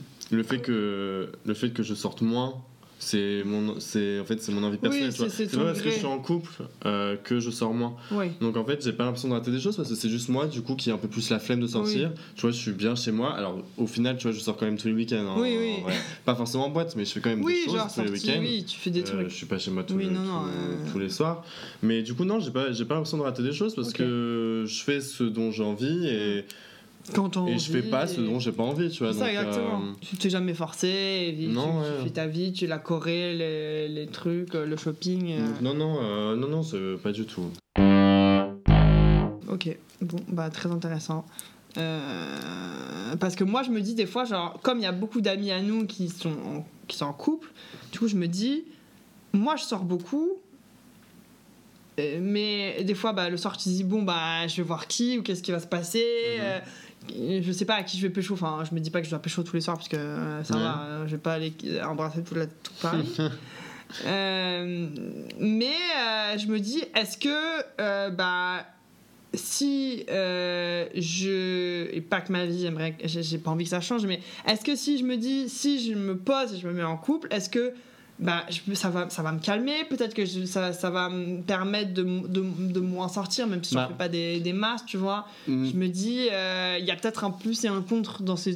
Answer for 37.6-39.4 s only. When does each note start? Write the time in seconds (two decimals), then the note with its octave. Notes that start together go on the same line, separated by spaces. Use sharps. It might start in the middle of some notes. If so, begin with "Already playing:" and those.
37.78 G2
38.68 G#1